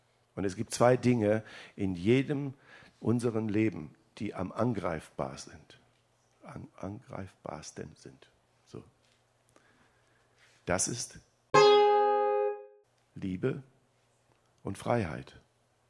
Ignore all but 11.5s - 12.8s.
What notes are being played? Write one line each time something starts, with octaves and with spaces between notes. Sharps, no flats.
G#4 C5